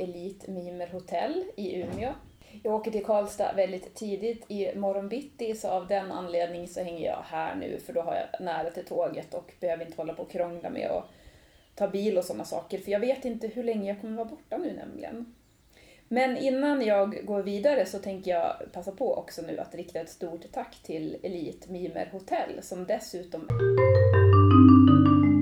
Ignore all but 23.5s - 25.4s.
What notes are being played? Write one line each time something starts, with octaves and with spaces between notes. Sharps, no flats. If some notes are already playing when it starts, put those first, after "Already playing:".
Already playing: A#2
G4
G2 C5
A#4
G2 G4
D4
C4 D#4
D4
D3 D#4
D4
G#3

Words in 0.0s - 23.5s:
Elite Mimer Hotel i Umeå. Jag åker till Karlstad väldigt tidigt i morgonbitti så av den anledningen så hänger jag här nu för då har jag nära till tåget och behöver inte hålla på och krångla med att ta bil och sådana saker för jag vet inte hur länge jag kommer vara borta nu nämligen. Men innan jag går vidare så tänker jag passa på också nu att rikta ett stort tack till Elite Mimer Hotel som dessutom